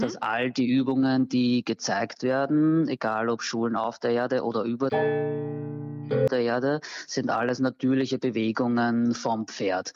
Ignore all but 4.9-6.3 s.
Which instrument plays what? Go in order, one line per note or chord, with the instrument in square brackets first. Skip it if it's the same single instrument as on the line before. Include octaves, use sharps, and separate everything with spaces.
[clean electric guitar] A#2 D3 [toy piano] A4 D#5 G5 A#5
[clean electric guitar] A2 C3 [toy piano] A4 C5